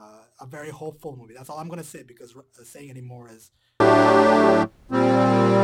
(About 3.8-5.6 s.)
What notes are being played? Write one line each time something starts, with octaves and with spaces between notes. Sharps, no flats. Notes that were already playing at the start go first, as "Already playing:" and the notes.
Already playing: A2 F#3 A3 D4 G4
A#2 G3 C4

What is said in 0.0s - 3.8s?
Uh, a very hopeful movie. That's all I'm gonna say because uh, saying anymore is